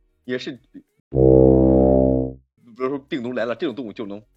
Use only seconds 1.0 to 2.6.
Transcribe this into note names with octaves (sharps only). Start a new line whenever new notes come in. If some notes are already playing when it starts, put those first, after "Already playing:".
C2